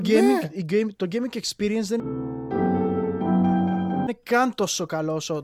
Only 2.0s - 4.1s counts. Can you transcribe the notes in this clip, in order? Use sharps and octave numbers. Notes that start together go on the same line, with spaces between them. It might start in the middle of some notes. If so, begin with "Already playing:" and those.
Already playing: D2 C3 E3 A3 A4
G1 F#2 E3 A3 C4 G4
A4
A4
G1 F#2 F#3 B3 E4 G5
G5
G5
D3 G3 C4 G5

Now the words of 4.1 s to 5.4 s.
είναι καν τόσο καλό όσο